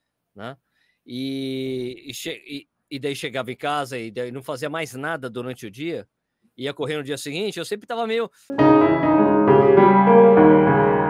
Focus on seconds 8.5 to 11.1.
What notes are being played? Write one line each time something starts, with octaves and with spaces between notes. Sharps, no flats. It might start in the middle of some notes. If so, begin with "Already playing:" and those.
Already playing: C#4
C#3 D#4
E4
E3
D#4
G#3
D#4
C#3 G4
G#4
G4
G3
A#3
D#2
C#3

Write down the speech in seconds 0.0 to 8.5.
né? E, e, e daí chegava em casa e daí não fazia mais nada durante o dia, ia correr no dia seguinte, eu sempre tava meio,